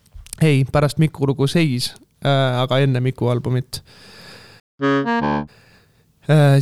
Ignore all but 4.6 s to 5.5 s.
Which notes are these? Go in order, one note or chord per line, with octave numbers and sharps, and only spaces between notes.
C#3
A#3
D2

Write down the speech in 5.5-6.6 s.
äh,.